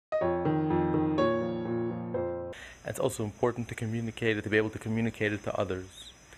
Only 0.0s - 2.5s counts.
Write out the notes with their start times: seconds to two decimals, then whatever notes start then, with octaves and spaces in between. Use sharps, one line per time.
0.12 D#5
0.21 F2 C#5
0.45 D#3
0.70 F2
0.94 D#3
1.18 A#2 C#5
1.42 F3
1.65 A#2
1.90 F3
2.14 F2 C5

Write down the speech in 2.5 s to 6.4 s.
It's also important to communicate it, to be able to communicate it to others, to